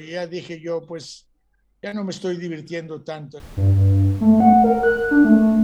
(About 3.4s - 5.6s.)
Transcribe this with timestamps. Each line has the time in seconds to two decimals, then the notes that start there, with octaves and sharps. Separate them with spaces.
3.57 G2
3.75 G2
4.21 A3
4.40 F#5
4.64 A#4
4.83 F#6
5.11 D4
5.24 A3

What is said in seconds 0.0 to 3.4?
Y ya dije yo, pues ya no me estoy divirtiendo tanto.